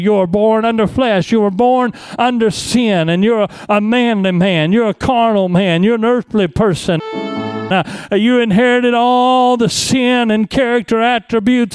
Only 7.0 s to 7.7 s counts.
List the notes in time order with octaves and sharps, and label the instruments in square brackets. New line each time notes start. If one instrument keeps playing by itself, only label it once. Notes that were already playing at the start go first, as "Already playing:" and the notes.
Already playing: [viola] A4
[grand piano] G#3 C#4 E4
A2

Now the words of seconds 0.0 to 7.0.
You were born under flesh. You were born under sin. And you're a, a manly man. You're a carnal man. You're an earthly person.